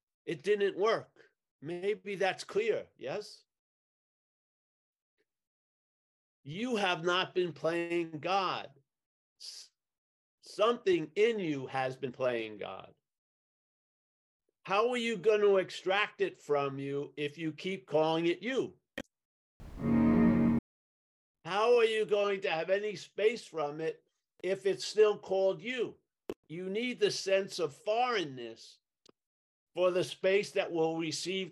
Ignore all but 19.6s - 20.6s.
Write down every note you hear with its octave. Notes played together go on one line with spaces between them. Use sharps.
F#2 C#3 F3 A#3 D#4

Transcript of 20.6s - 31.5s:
How are you going to have any space from it if it's still called you? You need the sense of foreignness for the space that will receive